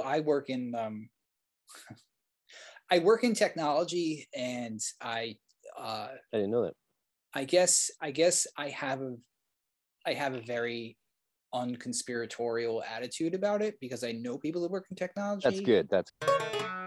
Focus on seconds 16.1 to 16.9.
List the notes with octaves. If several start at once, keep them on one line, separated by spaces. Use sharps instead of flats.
D#3
C#5
A3
G#4
F#3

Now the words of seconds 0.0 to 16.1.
I work in um I work in technology and I uh I didn't know that. I guess I guess I have a I have a very unconspiratorial attitude about it because I know people that work in technology. That's good. That's